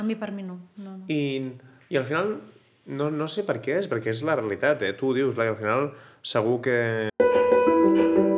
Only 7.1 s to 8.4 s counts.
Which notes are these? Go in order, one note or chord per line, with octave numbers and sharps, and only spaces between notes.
B4
B4
B4
E4
G3
B4
G3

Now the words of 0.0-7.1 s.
mi per mi no. no, no. I, i al final, no, no sé per què és, perquè és la realitat, eh? Tu ho dius, al final segur que,